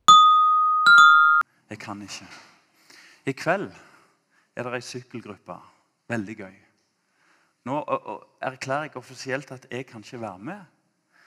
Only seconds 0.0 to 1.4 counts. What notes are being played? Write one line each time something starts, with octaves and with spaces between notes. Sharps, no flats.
D#6
F6
D#6